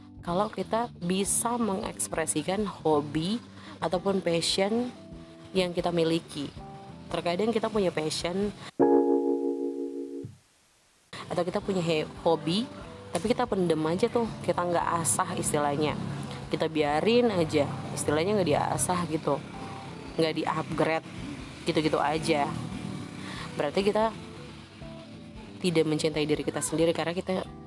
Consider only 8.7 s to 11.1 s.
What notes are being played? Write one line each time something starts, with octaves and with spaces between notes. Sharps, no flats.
C#4 F4 G#4 A#4 G#5